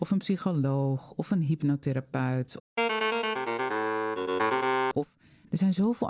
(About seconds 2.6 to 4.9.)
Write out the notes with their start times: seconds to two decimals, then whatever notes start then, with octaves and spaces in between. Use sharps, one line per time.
2.77 A#3
2.89 A3
3.00 A3
3.12 A#3
3.23 A3
3.35 C3
3.46 A#2
3.58 C3
3.70 A2
4.16 F#2
4.27 F#2
4.39 A2
4.50 C3
4.62 C3